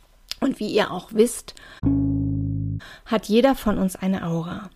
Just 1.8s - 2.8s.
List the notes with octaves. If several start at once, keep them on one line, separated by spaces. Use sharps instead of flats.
G#1 C#4